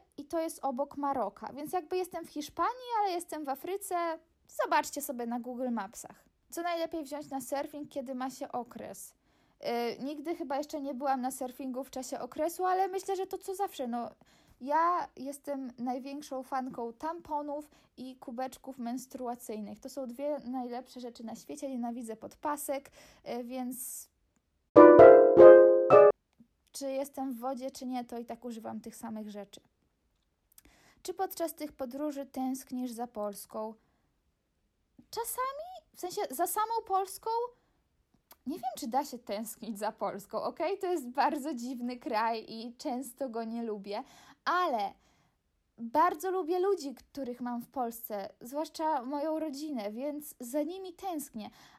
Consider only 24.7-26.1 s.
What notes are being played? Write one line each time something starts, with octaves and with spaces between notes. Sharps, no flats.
D4 D#4 F4 F#4 B4 D5
G#4 A#4 C5 E5 F5
F4 G#4 C5 D#5
G#4 D5 D#5 F#5 E6